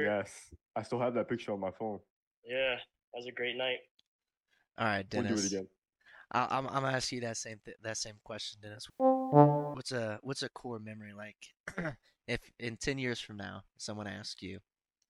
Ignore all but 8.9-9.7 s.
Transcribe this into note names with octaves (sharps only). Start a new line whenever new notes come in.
C4
D3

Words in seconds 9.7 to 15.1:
What's a what's a core memory like? if in ten years from now someone asks you,